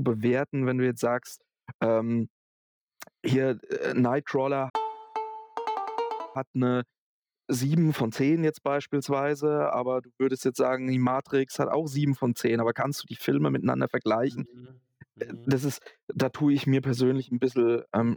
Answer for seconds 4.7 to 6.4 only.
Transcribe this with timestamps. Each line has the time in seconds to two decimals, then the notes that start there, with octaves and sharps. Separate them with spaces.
4.75 A4
5.16 A4
5.57 A#4
5.67 A4
5.77 G4
5.87 A4
5.98 A#4
6.11 A4
6.20 E4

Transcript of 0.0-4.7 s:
bewerten, wenn du jetzt sagst, ähm, hier, äh, Nightcrawler